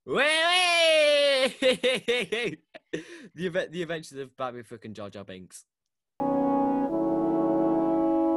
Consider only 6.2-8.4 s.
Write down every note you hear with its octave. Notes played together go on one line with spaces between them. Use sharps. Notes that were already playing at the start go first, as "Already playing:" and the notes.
Already playing: D#2 D#3 F#3 B3 C#4
D#2 D#3 F#3 A3 C#4 E4